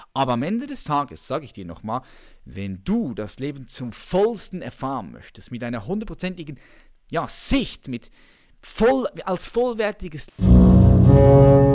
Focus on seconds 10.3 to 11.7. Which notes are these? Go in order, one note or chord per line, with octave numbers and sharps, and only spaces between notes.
F#1 B1
C#3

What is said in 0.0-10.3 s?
Aber am Ende des Tages, sage ich dir nochmal, wenn du das Leben zum vollsten erfahren möchtest, mit einer hundertprozentigen ja, Sicht, mit voll, als vollwertiges